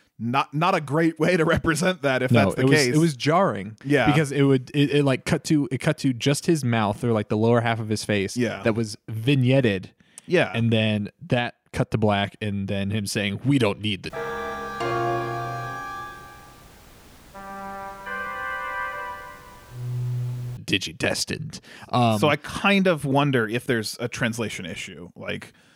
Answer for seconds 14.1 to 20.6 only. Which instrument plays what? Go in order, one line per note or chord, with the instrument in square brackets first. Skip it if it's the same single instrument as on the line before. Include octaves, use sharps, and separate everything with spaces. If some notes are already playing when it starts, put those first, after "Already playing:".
[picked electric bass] C#2 [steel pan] A#4 E5 [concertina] G5 G#5 D6
[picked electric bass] B2 C#4 [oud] F4 [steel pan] A#4 C#5
[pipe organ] G3
B4 C5 D5 G5 B5
[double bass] B2